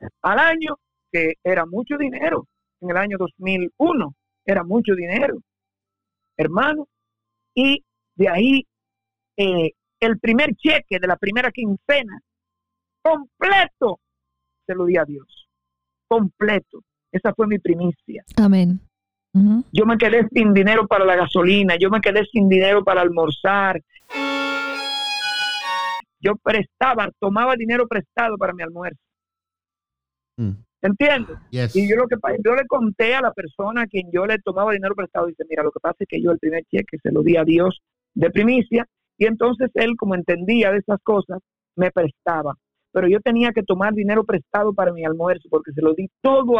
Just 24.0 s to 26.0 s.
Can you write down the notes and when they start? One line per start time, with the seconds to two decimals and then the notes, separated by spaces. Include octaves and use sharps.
24.11 C#4 A4 A#4
24.74 G#5
25.22 F#6
25.63 C#5 A#5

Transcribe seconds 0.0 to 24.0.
al año, que era mucho dinero. En el año 2001 era mucho dinero, hermano. Y de ahí eh, el primer cheque de la primera quincena, completo, se lo di a Dios. Completo. Esa fue mi primicia. Amén. Yo me quedé sin dinero para la gasolina, yo me quedé sin dinero para almorzar,